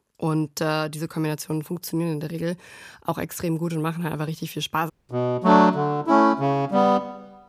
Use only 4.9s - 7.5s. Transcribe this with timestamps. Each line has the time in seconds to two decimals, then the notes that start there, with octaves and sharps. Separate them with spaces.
5.11 B2
5.44 F#3 A3 D4
5.75 D3
6.07 A3 C#4 E4
6.39 C#3
6.71 G3 B3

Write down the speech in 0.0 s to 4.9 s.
Und äh, diese Kombinationen funktionieren in der Regel auch extrem gut und machen halt einfach richtig viel Spaß.